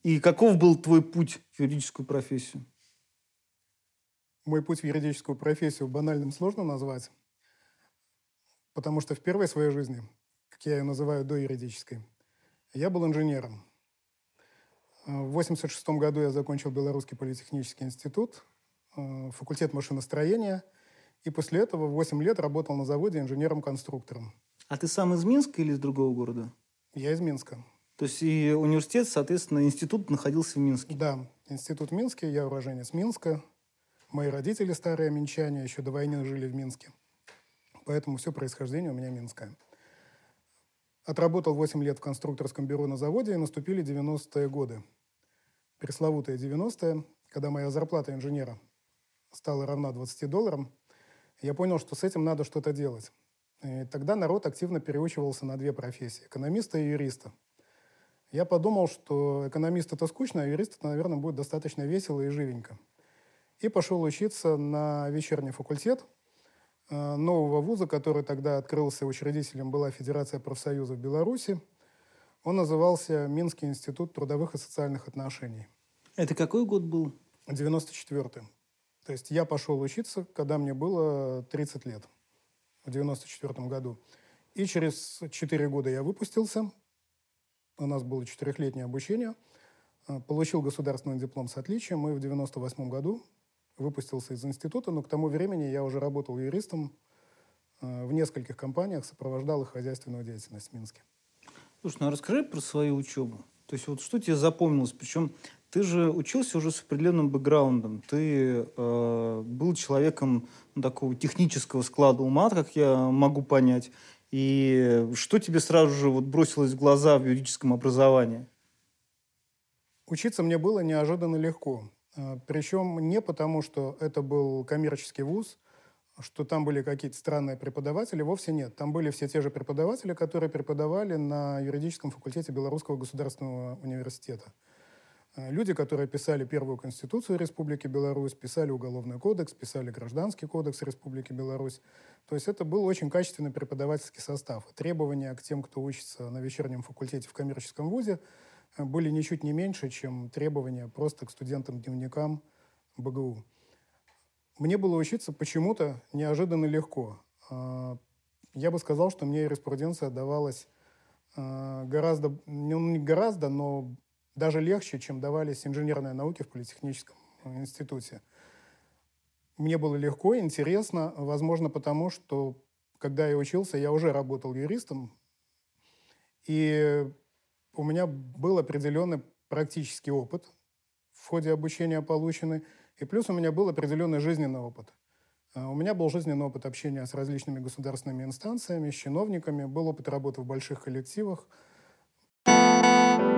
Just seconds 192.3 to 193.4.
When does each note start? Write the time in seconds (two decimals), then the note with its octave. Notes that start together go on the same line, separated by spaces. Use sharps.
192.47 F3 A3 B3
192.83 B3
193.18 G3 B3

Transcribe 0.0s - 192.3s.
И каков был твой путь в юридическую профессию? Мой путь в юридическую профессию банальным сложно назвать, потому что в первой своей жизни, как я ее называю, до юридической, я был инженером. В 1986 году я закончил Белорусский политехнический институт, э, факультет машиностроения, и после этого 8 лет работал на заводе инженером-конструктором. А ты сам из Минска или из другого города? Я из Минска. То есть и университет, соответственно, институт находился в Минске. Да, институт Минский, я уроженец Минска. Мои родители старые минчане, еще до войны жили в Минске. Поэтому все происхождение у меня минское. Отработал 8 лет в конструкторском бюро на заводе, и наступили 90-е годы. Пресловутые 90-е, когда моя зарплата инженера стала равна 20 долларам, я понял, что с этим надо что-то делать. И тогда народ активно переучивался на две профессии– экономиста и юриста. Я подумал, что экономист это скучно, а юрист это, наверное, будет достаточно весело и живенько. И пошел учиться на вечерний факультет нового вуза, который тогда открылся учредителем была Федерация профсоюзов Беларуси. Он назывался Минский институт трудовых и социальных отношений. Это какой год был? 94-й. То есть я пошел учиться, когда мне было 30 лет, в 94 году. И через 4 года я выпустился. У нас было четырехлетнее обучение. Э, Получил государственный диплом с отличием. И в 98 году выпустился из института. Но к тому времени я уже работал юристом э, в нескольких компаниях, сопровождал их хозяйственную деятельность в Минске. Слушай, ну расскажи про свою учебу. То есть вот что тебе запомнилось? Причем ты же учился уже с определенным бэкграундом. Ты э, был человеком ну, такого технического склада ума, как я могу понять. И что тебе сразу же вот бросилось в глаза в юридическом образовании? Учиться мне было неожиданно легко. Э, Причем не потому, что это был коммерческий вуз, что там были какие-то странные преподаватели, вовсе нет. Там были все те же преподаватели, которые преподавали на юридическом факультете Белорусского государственного университета. Э, Люди, которые писали первую конституцию Республики Беларусь, писали уголовный кодекс, писали гражданский кодекс Республики Беларусь. То есть это был очень качественный преподавательский состав. Требования к тем, кто учится на вечернем факультете в коммерческом вузе, были ничуть не меньше, чем требования просто к студентам-дневникам БГУ. Мне было учиться почему-то неожиданно легко. А, я бы сказал, что мне юриспруденция давалась а, гораздо, ну не гораздо, но даже легче, чем давались инженерные науки в Политехническом институте. Мне было легко, интересно, возможно, потому что, когда я учился, я уже работал юристом, и у меня был определенный практический опыт в ходе обучения полученный, и плюс у меня был определенный жизненный опыт. А, у меня был жизненный опыт общения с различными государственными инстанциями, с чиновниками, был опыт работы в больших коллективах.